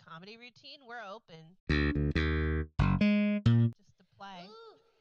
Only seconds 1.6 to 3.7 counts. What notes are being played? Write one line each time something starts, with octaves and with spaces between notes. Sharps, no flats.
D2
D2
D#2
F#1
G#3
A#2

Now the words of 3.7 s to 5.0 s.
Just apply. Ooh,